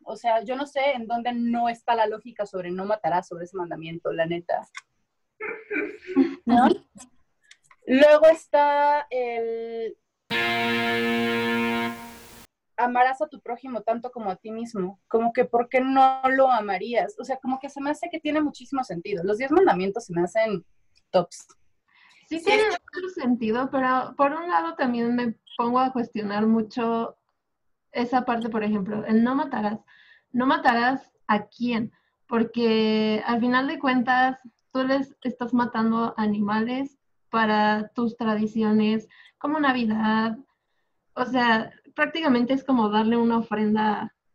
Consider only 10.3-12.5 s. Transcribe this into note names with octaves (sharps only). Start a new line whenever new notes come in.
A#3 F4